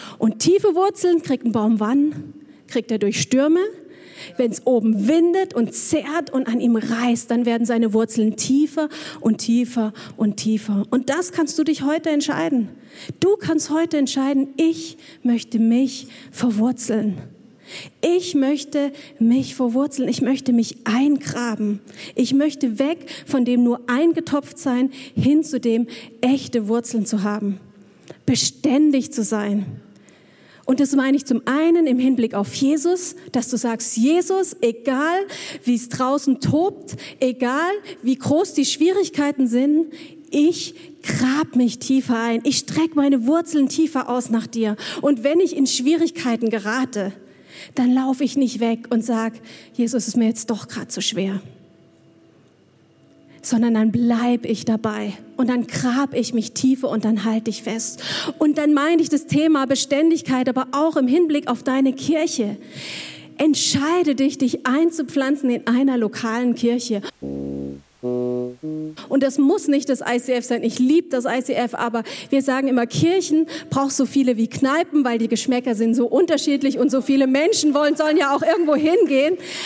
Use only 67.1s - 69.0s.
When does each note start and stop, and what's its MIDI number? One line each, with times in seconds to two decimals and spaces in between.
67.22 67.74 37
68.03 68.48 47
68.63 68.88 51